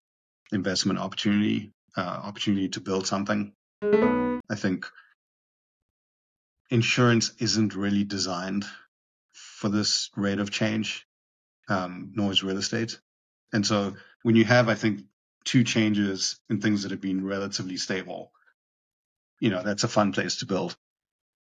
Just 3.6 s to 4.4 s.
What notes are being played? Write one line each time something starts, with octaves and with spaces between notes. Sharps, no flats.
G#3
A3
B1 B3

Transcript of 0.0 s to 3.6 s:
investment opportunity, uh, opportunity to build something.